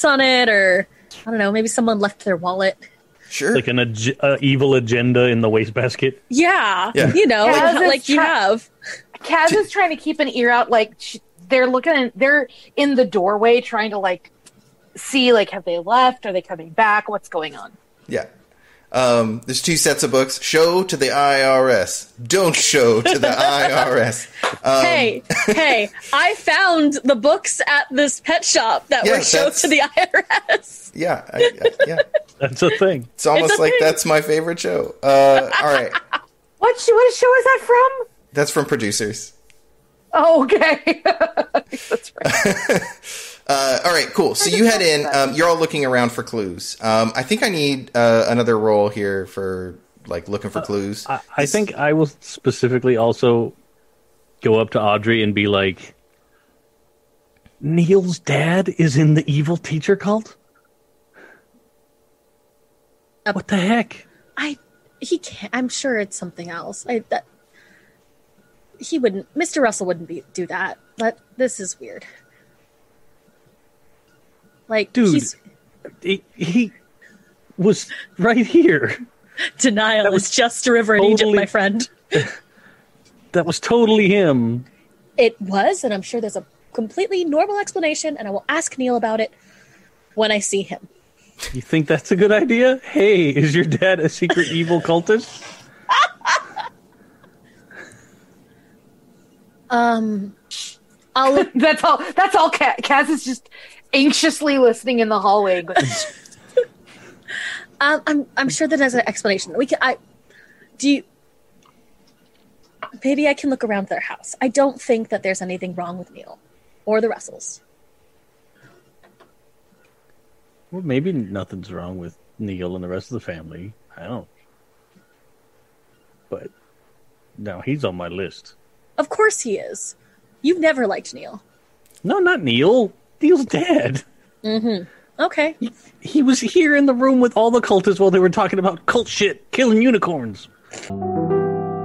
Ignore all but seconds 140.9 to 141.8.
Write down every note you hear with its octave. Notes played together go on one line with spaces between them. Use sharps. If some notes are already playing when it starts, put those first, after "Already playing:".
Already playing: G2
F#4
E3
G4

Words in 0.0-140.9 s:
on it, or I don't know, maybe someone left their wallet. sure. Like an ag- uh, evil agenda in the wastebasket? Yeah, Yeah. you know, Yeah, like, it's like you have. Kaz is trying to keep an ear out. Like sh- they're looking. They're in the doorway trying to like see like have they left? Are they coming back? What's going on? Yeah. Um, there's two sets of books. Show to the IRS. Don't show to the IRS. Um, hey, hey, I found the books at this pet shop that Yeah, were show to the IRS. Yeah, I, I, yeah. That's a thing. It's almost It's like thing. that's my favorite show. Uh, all right, What what show is that from? That's from producers. Oh, okay. That's right. Uh, all right, cool. So you head in. Um, you're all looking around for clues. Um, I think I need uh, another roll here for like looking for clues. I, I think I will specifically also go up to Audrey and be like, Neil's dad is in the evil teacher cult? Uh, what the heck? I he can't. I'm sure it's something else. I that he wouldn't. Mr. Russell wouldn't be do that. But this is weird. Like, Dude. he's He, he was right here. denial was is just a river in Egypt, my friend. That was totally him. It was, and I'm sure there's a completely normal explanation, and I will ask Neil about it when I see him. You think that's a good idea? Hey, is your dad a secret evil cultist? Um, I'll look. That's all. That's all. Kaz, Kaz is just anxiously listening in the hallway. going, Um, I'm I'm sure that has an explanation. We can. I do. You, maybe I can look around their house. I don't think that there's anything wrong with Neil or the Russells. Well, maybe nothing's wrong with Neil and the rest of the family. I don't. But now he's on my list. Of course he is. You've never liked Neil. No, not Neil. Neil's dad. Mm-hmm. Okay. He was here in the room with all the cultists while they were talking about cult shit, killing unicorns.